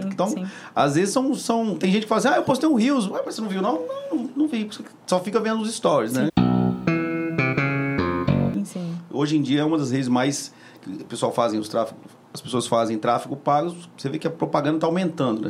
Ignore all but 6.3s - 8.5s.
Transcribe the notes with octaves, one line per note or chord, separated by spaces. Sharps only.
B1
E3
C3
C#3
F2
F#1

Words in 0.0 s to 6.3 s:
sim, Então, sim. às vezes são, são... Tem gente que fala assim, ah, eu postei um. Ué, mas você não viu? Não, não, não, não vi. Só fica vendo os stories, né?